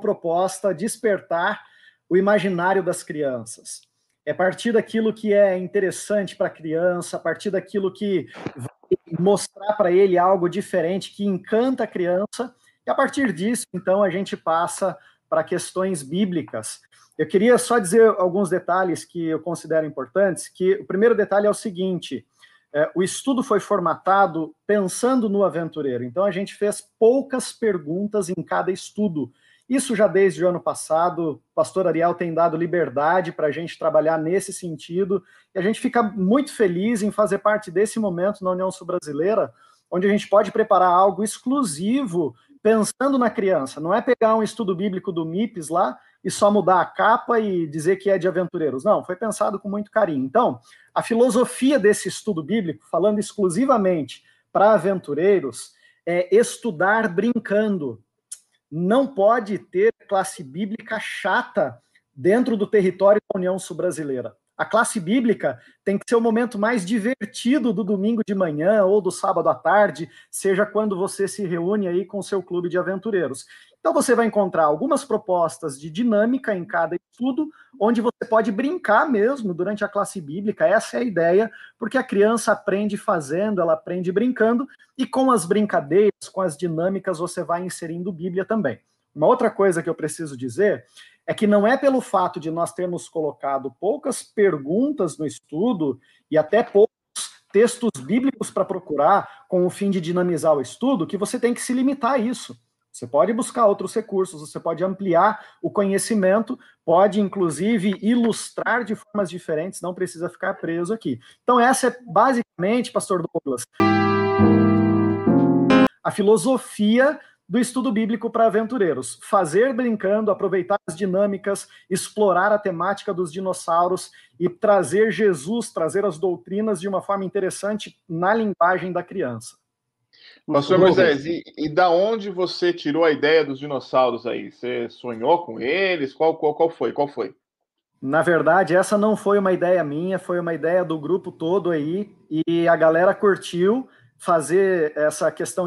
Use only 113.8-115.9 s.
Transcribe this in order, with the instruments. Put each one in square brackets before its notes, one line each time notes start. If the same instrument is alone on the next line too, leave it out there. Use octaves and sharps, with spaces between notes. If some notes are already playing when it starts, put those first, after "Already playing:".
Already playing: [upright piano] G#2 E3 A#3 [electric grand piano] E4 G4
[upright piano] G#2 E3 A#3
C3 F3 A#3 C#4
[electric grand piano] G#3 C4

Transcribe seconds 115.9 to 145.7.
a filosofia do estudo bíblico para aventureiros. Fazer brincando, aproveitar as dinâmicas, explorar a temática dos dinossauros e trazer Jesus, trazer as doutrinas de uma forma interessante na linguagem da criança. Pastor Moisés, e, e, da onde você tirou a ideia dos dinossauros aí? Você sonhou com eles? Qual, qual, qual foi? Qual foi? Na verdade, essa não foi uma ideia minha, foi uma ideia do grupo todo aí, e a galera curtiu fazer essa questão